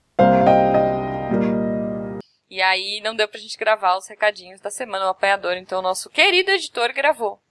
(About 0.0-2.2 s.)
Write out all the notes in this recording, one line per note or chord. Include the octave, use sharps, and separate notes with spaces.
C2 C3 G3 A#3 C5 F5
F5
D#5 G5
D#5
A#2 G3 A#3